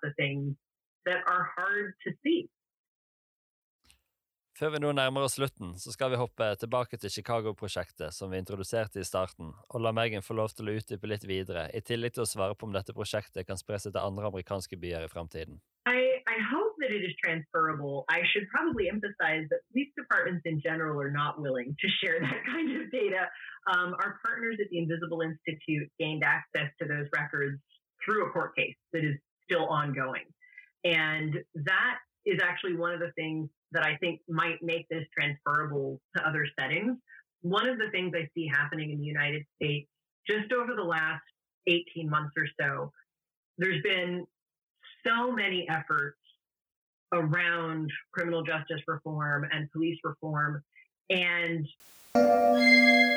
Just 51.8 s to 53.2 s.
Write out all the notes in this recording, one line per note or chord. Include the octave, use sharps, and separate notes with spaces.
B3 D5 F5
G#6 C7